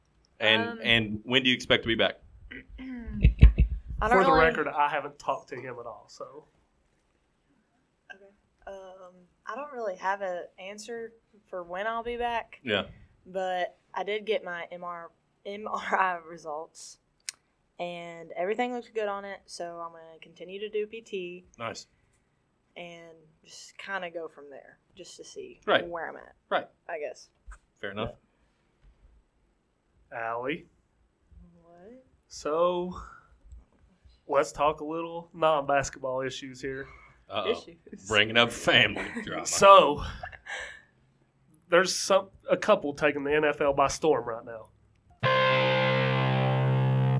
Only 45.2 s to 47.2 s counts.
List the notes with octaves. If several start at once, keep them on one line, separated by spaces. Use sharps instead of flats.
C2 C5